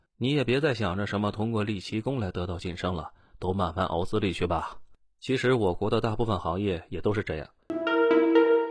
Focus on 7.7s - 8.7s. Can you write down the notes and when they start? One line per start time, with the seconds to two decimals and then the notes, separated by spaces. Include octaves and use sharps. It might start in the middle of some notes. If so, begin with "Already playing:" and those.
Already playing: E4
7.87 A#4
8.11 E4
8.35 A#4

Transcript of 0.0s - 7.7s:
你也别再想着什么通过立奇功来得到晋升了，都慢慢熬资历去吧。其实我国的大部分行业也都是这样，